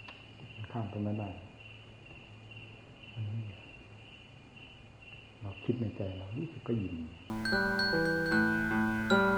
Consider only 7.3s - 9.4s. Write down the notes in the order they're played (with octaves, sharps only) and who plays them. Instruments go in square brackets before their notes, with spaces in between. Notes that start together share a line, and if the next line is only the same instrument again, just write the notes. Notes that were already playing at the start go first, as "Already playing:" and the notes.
Already playing: [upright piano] A2
[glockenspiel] G6
[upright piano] G3 [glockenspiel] F#6
[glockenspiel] G6
[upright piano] E3
[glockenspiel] G6
G6
[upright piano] A2 [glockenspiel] F#6
[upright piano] A2
[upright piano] G3 [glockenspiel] F6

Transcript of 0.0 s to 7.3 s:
ข้ามไปไม่ได้อันนี้เราคิดในใจเรารู้สึกก็ยิน